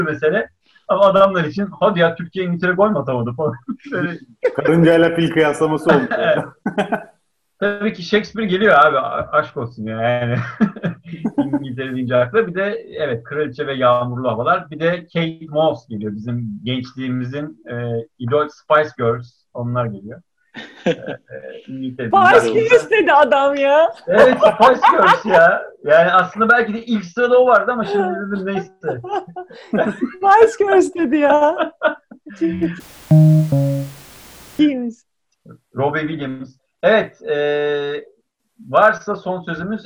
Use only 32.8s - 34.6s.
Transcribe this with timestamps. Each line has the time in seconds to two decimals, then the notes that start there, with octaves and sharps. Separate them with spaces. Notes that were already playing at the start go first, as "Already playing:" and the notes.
33.11 D#3
33.52 C#3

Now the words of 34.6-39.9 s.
iyiymiş. Robbie Williams. Evet. E, varsa son sözümüz